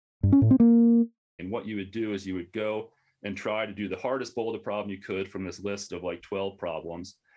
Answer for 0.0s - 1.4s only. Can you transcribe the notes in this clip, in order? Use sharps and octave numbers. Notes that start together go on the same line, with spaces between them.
G2
C#4
A2
C4
A#3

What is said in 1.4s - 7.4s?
And what you would do is you would go and try to do the hardest boulder problem you could from this list of like 12 problems.